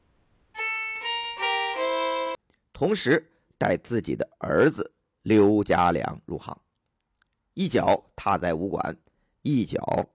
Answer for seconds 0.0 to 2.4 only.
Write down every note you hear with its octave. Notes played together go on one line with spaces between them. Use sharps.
A4
A#4 A#5
G4 A#4
E4 C5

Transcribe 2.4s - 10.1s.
同时。带自己的儿子刘家良入行，一脚踏在武馆，一脚